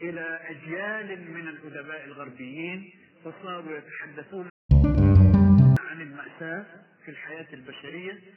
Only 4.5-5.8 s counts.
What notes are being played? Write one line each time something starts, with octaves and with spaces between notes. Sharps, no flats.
C#2
D4
G2
F#2
G3
C3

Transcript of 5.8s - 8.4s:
عن المأساة في الحياة البشرية